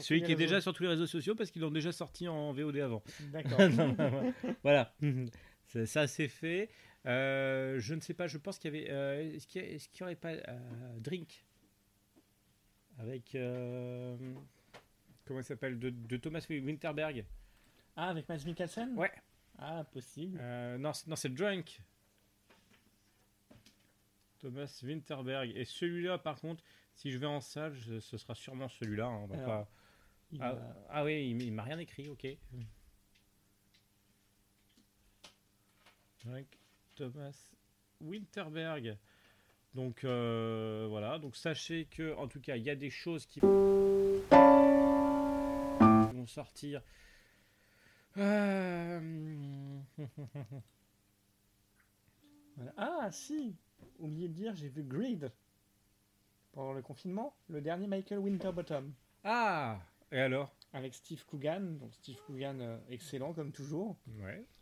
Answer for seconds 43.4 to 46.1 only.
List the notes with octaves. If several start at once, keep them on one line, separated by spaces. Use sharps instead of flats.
G3
C#4 D5 F5 A5 B5
A2 D6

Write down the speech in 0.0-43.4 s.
Celui qui est déjà sur tous les réseaux sociaux parce qu'ils l'ont déjà sorti en VOD avant. D'accord. voilà, ça c'est fait. Euh, je ne sais pas, je pense qu'il y avait. euh, Est-ce qu'il y, a- est-ce qu'il y aurait pas euh, Drink Avec. euh, comment il s'appelle de, de Thomas Winterberg ah, avec Mads Mikkelsen? Ouais. Ah, possible. Euh, non, c'est- non, c'est Drunk. Thomas Winterberg. Et celui-là, par contre, si je vais en salle, je- ce sera sûrement celui-là. hein, on va Alors, pas- Il ah, ah oui, il, il m'a rien écrit, ok. Drunk, Thomas Winterberg. Donc euh, voilà, donc sachez que en tout cas il y a des choses qui